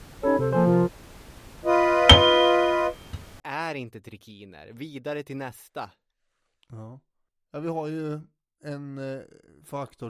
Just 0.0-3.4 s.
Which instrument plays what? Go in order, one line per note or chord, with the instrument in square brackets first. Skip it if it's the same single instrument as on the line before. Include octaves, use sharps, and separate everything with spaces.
[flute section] C#4 C#5 B5 [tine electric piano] D#4 G4 A4
[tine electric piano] C3 [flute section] A4 C5
[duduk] F3 [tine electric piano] A#3 A4 C5 [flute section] G#5
[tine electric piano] C3 [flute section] F4 A#4
[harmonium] F4 B4 D#5
[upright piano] G7